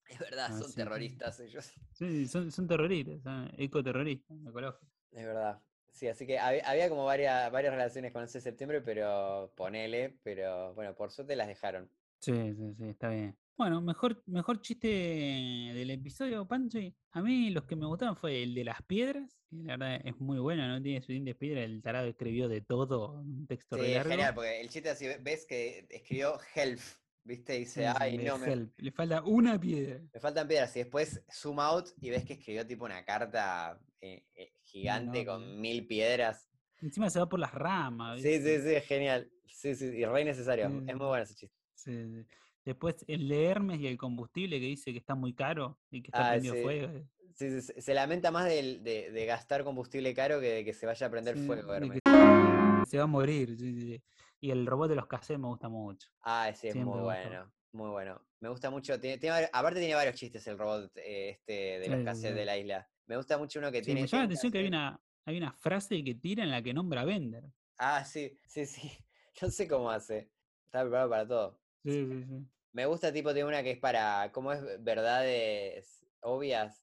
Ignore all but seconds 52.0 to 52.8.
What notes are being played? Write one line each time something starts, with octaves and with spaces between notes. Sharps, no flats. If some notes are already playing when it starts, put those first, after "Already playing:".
C#4
D#4
G#2 F4
F#3
G#2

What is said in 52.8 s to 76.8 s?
Hermes. se va a morir. sí, sí, sí. Y el robot de los cassettes me gusta mucho. Ah, sí, es muy bueno, muy bueno. Me gusta mucho. Tiene, tiene vari- aparte tiene varios chistes el robot eh, este de los Sí, sí, de la isla. Me gusta mucho uno que Sí, tiene. me llama la atención que hay una, hay una frase que tira en la que nombra a Bender. Ah, sí, sí, sí. No sé cómo hace. Está preparado para todo. Sí, sí, sí. Me gusta, tipo, tiene una que es para. ¿Cómo es? Verdades obvias.